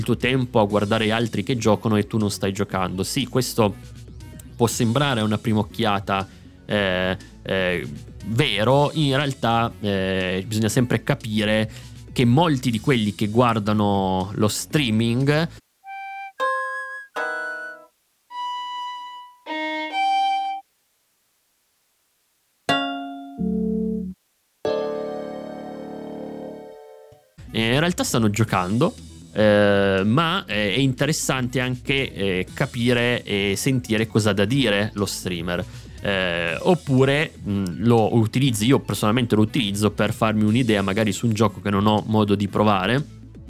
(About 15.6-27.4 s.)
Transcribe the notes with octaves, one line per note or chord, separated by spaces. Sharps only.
G5
C5 G#6
D#3 B3 E4 F#6
B5
D#4
G5
C#4 F5
D2 F#3 A3
D1 A4 C5 D5 D#5 F#5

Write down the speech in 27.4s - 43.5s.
eh, in realtà stanno giocando. Eh, ma eh, è interessante anche eh, capire e sentire cosa ha da dire lo streamer. Eh, oppure mh, lo utilizzi, io personalmente lo utilizzo per farmi un'idea magari su un gioco che non ho modo di provare